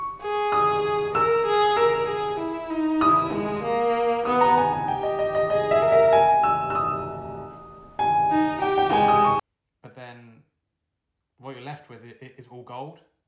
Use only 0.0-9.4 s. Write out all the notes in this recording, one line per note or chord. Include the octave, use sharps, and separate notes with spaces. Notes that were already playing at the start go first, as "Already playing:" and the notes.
Already playing: C#6
G#4
D#6
A#4 E6
G#4
A#4 E6
G#4
E4
D#4
E4 D#6
G#3
A#3
B3 D#6
A#5
G#5
G#5
G4 G5
D#5
D#5
D#5
G#4 D#5
E5
A#4
E5
G#5
E6
E6
D#6
G#5
D#4
G4 G5
G5
G#3 G#5
D#6
C#6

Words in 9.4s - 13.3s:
but then what you're left with is all gold